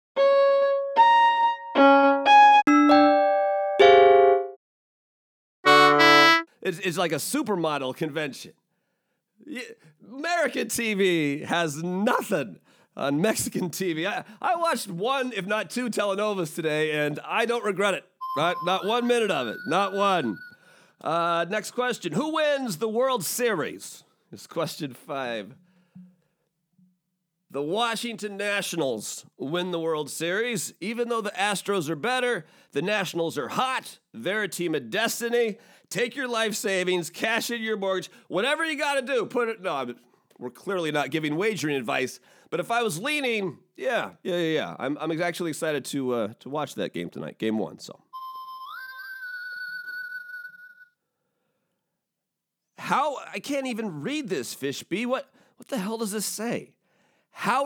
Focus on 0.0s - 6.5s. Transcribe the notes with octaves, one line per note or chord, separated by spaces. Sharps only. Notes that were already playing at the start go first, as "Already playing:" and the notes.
C#5
A#5
C#4
G#5
D4 E6
D5 G5
G4 G#4 C5 F5
D3 F#4
E4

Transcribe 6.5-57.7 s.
it's, it's like a supermodel convention. American TV has nothing on Mexican TV. I, I watched one, if not two, telenovas today, and I don't regret it. Not, not one minute of it. Not one. Uh, next question Who wins the World Series? Is question five. The Washington Nationals win the World Series. Even though the Astros are better, the Nationals are hot. They're a team of destiny. Take your life savings, cash in your mortgage, whatever you got to do. Put it. No, we're clearly not giving wagering advice. But if I was leaning, yeah, yeah, yeah, yeah. I'm, I'm actually excited to uh, to watch that game tonight, game one. So. How I can't even read this, Fishby. What what the hell does this say? How